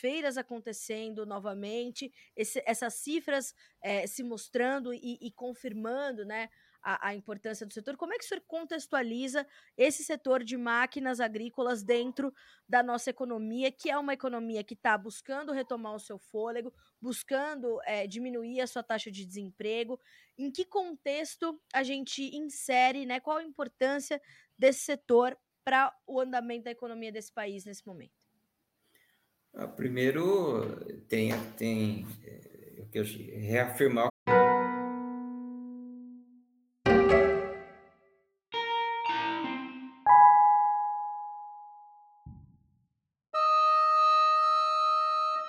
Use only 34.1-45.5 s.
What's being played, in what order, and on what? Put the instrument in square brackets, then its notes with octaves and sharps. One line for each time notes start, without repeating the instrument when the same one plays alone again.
[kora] B3 A#4 B4
[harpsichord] A#3 C4 [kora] G4
[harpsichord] G#4 C#5 E5
[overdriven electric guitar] A#4
E4 A#5
C4
[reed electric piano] G#5 B5
[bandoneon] D#5 E6